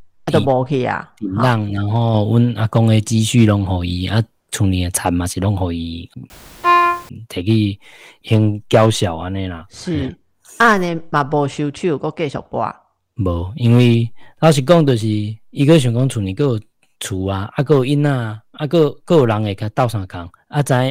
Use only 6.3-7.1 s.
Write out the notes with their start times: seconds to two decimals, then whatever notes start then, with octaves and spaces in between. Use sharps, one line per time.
6.65 F4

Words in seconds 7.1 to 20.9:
摕去先缴小安尼啦。是，啊，尼嘛无收手，搁继续跋。无，因为老实讲，就是伊个想讲厝里有厝啊，啊个因啊，啊个个有人会甲斗相共，啊知